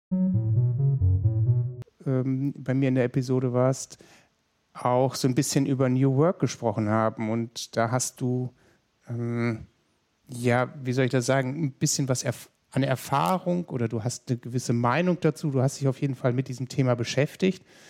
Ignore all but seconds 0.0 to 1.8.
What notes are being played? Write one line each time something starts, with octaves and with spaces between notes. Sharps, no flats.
F#3
A2
B2
C#3
F#2
A2
B2